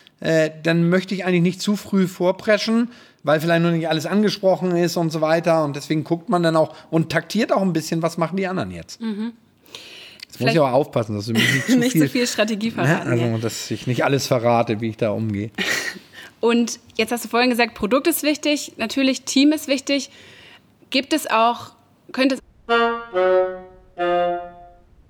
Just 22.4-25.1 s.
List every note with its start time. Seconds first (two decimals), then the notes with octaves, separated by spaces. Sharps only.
22.70 A#3
23.13 F#3
23.98 F3